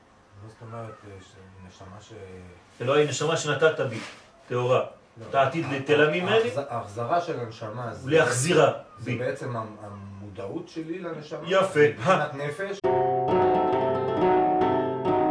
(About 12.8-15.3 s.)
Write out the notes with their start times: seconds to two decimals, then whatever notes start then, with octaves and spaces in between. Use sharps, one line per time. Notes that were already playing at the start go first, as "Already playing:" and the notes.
12.84 C3 F#4
13.28 D#3 F#3 A3
13.42 C4
13.55 A3
13.67 C4
13.73 C3
13.81 A3
13.95 C4
14.08 A3
14.17 D#3 F#3
14.61 C3 A3
15.05 D#3 F#3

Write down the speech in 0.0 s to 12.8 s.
מה זאת אומרת, אה, נשמה ש... זה לא הנשמה שנתת בי, טהורה. אתה עתיד לתלה ממני? ההחז- ההחזרה של הנשמה זה... להחזירה זה. בעצם המ- המודעות שלי לנשמה. יפה. מבחינת נפש.